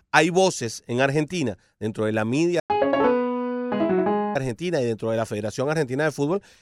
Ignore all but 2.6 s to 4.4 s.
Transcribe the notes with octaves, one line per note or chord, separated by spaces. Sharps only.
G#4 G#5
C#4 C#5
C#4 C#5
A4
B3 B4
G#3 G#4
E4
F#3 F#4
E4
G#3 G#4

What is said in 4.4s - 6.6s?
argentina y dentro de la Federación Argentina de Fútbol,